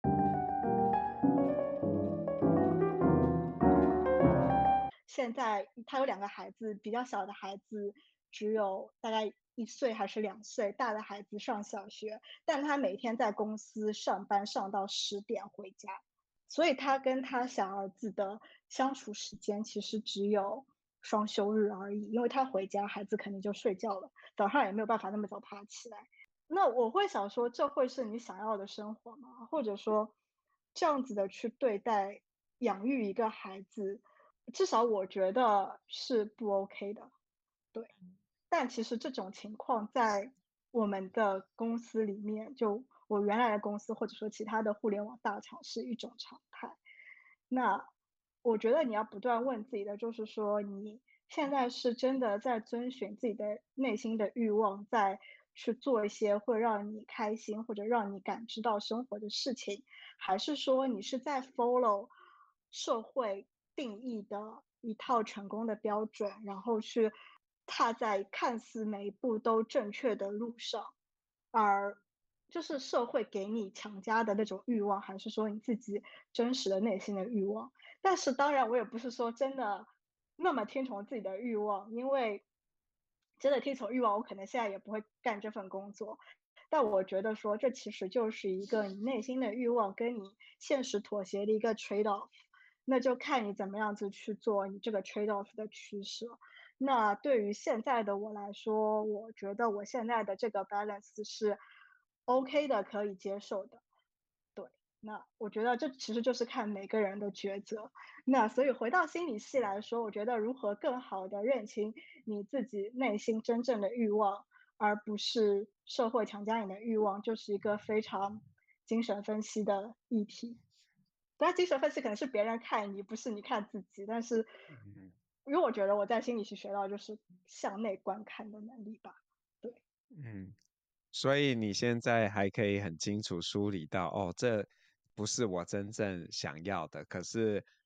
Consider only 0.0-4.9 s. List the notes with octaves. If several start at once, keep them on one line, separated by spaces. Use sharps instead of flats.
F#2 D3 G3 G5
G5
F#5
G5
A#2 G3 A#3 G5
G5
G#5
C#3 F#3 B3 D4 F#5
C#5
D5
C#5
G2 E3 G#3 C#5
D5
D5
C#5
G2 E3 A3 C#4 G4
F#4
F#4
G4
F#4
E2 C3 D#3 F#3 F4
D2 D3 F#3 A#3 C#4 F#4
F4
F#4
C5
C#2 C3 F3 C#5
D5
G5
G5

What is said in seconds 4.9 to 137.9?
现在他有两个孩子，比较小的孩子只有大概。一岁还是两岁，大的孩子上小学，但他每天在公司上班上到十点回家，所以他跟他小儿子的相处时间其实只有双休日而已，因为他回家孩子肯定就睡觉了，早上也没有办法那么早爬起来。那我会想说，这会是你想要的生活吗？或者说，这样子的去对待养育一个孩子，至少我觉得是不 OK 的，对。但其实这种情况在我们的公司里面，就我原来的公司或者说其他的互联网大厂是一种常态。那我觉得你要不断问自己的，就是说你现在是真的在遵循自己的内心的欲望，在去做一些会让你开心或者让你感知到生活的事情，还是说你是在 follow 社会定义的一套成功的标准，然后去。踏在看似每一步都正确的路上，而就是社会给你强加的那种欲望，还是说你自己真实的内心的欲望？但是当然，我也不是说真的那么听从自己的欲望，因为真的听从欲望，我可能现在也不会干这份工作。但我觉得说，这其实就是一个你内心的欲望跟你 现实妥协的一个 trade off，那就看你怎么样子去做你这个 trade off 的取舍。那对于现在的我来说，我觉得我现在的这个 balance 是 OK 的，可以接受的。对，那我觉得这其实就是看每个人的抉择。那所以回到心理系来说，我觉得如何更好的认清你自己内心真正的欲望，而不是社会强加你的欲望，就是一个非常精神分析的议题。当然，精神分析可能是别人看你，不是你看自己，但是。因为我觉得我在心理系学到就是向内观看的能力吧，对，嗯，所以你现在还可以很清楚梳理到，哦，这不是我真正想要的，可是，